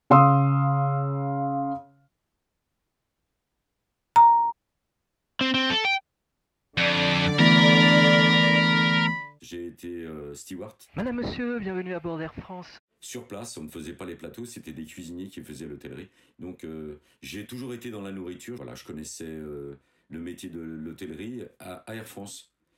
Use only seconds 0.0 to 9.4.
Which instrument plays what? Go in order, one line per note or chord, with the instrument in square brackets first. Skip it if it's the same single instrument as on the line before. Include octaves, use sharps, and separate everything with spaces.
[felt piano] C#3 F5 C6 D#6 E6
[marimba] A#5
[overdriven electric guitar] C4
C4
A4
G5
[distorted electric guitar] F2 [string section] D3 D5
[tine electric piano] E3 A3 B3 [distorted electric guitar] A#4 [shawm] B5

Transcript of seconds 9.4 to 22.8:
J'ai été euh, steward Madame, monsieur, bienvenue à bord d'Air France. sur place, on ne faisait pas les plateaux, c'était des cuisiniers qui faisaient l'hôtellerie. Donc euh, j'ai toujours été dans la nourriture. Voilà, je connaissais euh, le métier de l'hôtellerie à, à Air France.